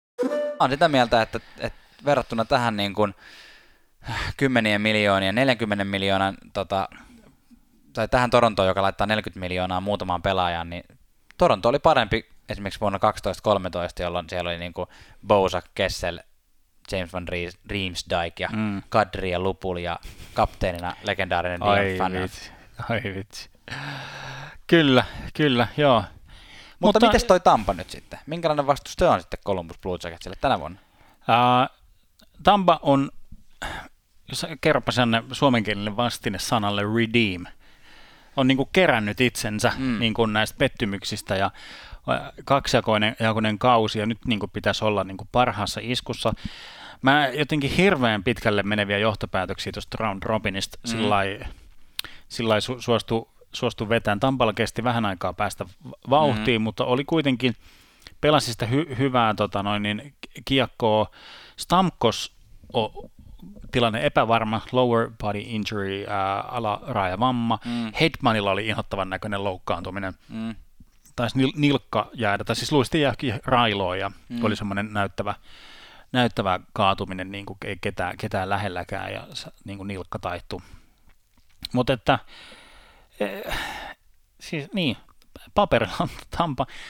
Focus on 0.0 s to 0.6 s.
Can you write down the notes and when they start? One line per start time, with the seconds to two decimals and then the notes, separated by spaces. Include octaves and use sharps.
0.19 B4
0.24 C4
0.29 D5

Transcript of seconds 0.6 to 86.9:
oon sitä mieltä, että, että verrattuna tähän niin kuin kymmenien miljoonien, 40 miljoonan, tota, tai tähän Torontoon, joka laittaa 40 miljoonaa muutamaan pelaajaan, niin Toronto oli parempi esimerkiksi vuonna 2013, jolloin siellä oli niin kuin Bosa, Kessel, James Van Riemsdyk ja mm. Kadri ja Lupul ja kapteenina legendaarinen Ai vitsi, ai vitsi. Kyllä, kyllä, joo. Mutta, Mutta miten toi Tampa nyt sitten? Minkälainen vastus se on sitten Columbus Blue Jacketsille tänä vuonna? Uh, Tampa on, jos kerropa sen suomenkielinen vastine sanalle redeem, on niin kuin kerännyt itsensä mm. niin kuin näistä pettymyksistä ja kaksijakoinen jakoinen kausi ja nyt niin kuin pitäisi olla niin kuin parhaassa iskussa. Mä jotenkin hirveän pitkälle meneviä johtopäätöksiä tuosta round robinista mm. sillä su- suostu, suostu vetämään. Tampalla kesti vähän aikaa päästä vauhtiin, mm. mutta oli kuitenkin, pelasi sitä hy- hyvää tota noin, niin, kiekkoa. Stamkos o, tilanne epävarma, lower body injury, ää, alarajavamma. Mm. Hedmanilla oli inhottavan näköinen loukkaantuminen. Mm taisi nilkka jäädä, tai siis luisti jääkin railoon ja mm. oli semmoinen näyttävä, näyttävä kaatuminen, niin kuin ei ketään, ketään lähelläkään ja niin kuin nilkka taittu. Mutta että, eh, siis niin, paperilla Tampa,